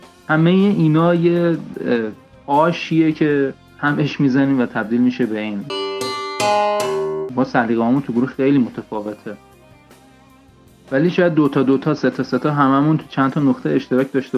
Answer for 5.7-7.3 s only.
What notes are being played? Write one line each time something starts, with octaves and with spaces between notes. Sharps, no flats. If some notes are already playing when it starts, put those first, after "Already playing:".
Already playing: G2 D4
D4
G#3
D#2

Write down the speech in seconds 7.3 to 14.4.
ما سلیقه‌مون تو گروه خیلی متفاوته. ولی شاید دوتا دوتا سه تا سه تا هممون تو چند تا نقطه اشتراک داشته